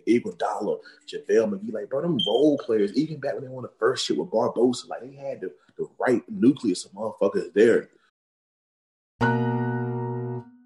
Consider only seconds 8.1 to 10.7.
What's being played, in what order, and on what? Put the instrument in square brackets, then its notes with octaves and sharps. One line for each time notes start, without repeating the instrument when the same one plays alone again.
[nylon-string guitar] B2 [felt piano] A#3 A#5 F#6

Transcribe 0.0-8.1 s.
Iguodala, JaVale McGee. Like, bro, them role players, even back when they won the first shit with Barbosa, like they had the, the right nucleus of motherfuckers there.